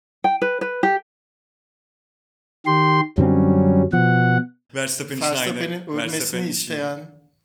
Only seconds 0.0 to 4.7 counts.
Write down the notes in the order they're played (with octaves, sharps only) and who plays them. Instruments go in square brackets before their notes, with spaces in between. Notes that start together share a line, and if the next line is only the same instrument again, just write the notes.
[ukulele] G5
B4
B4
G4
[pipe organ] D#3 G4 C6
[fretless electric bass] F#2 D3 C4 [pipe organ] F#3 G3 C#4
[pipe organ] B2 F#5 [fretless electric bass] F3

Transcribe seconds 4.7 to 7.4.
Verstappen. Verstappen'in ölmesini Verstappen isteyen,